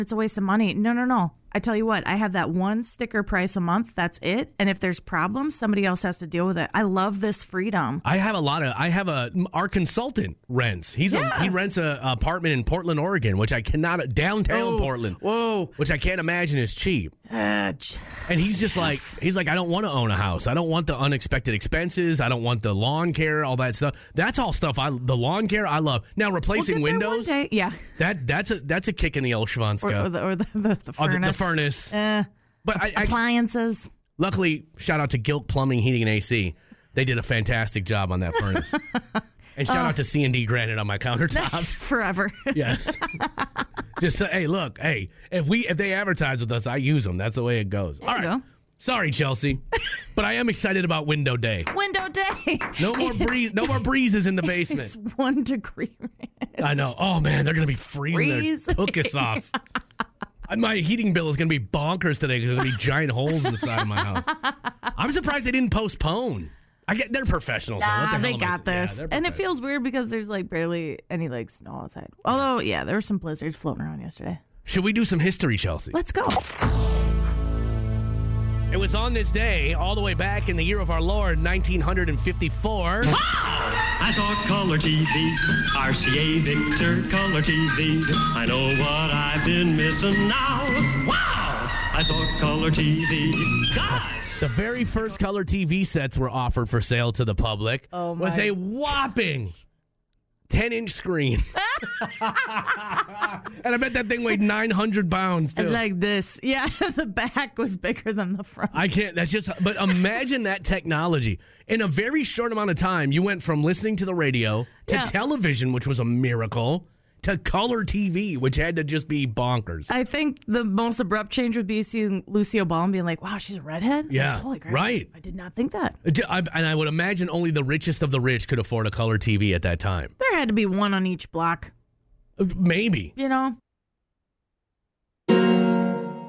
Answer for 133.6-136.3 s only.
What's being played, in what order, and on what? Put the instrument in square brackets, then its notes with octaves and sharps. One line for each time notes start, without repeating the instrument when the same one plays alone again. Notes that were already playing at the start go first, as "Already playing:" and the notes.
[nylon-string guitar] D#3 F#3 A#3 F#4 A#4 C5